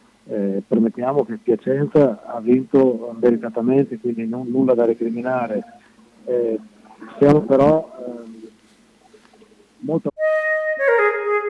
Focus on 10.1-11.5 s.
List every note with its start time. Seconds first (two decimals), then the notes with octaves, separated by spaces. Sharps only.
10.18 D#5
10.78 C#5
10.88 A#4
10.99 G#4
11.23 G#4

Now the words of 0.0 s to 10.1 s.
Eh, permettiamo che Piacenza ha vinto meritatamente, quindi non, nulla da recriminare. Eh, siamo però ehm, molto